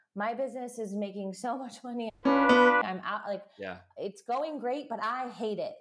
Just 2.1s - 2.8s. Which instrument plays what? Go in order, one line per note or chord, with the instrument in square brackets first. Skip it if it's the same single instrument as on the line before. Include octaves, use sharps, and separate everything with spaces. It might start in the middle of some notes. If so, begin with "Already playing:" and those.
[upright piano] C#4 [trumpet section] D4 F4 B4
[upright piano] B3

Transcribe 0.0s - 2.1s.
my business is making so much money.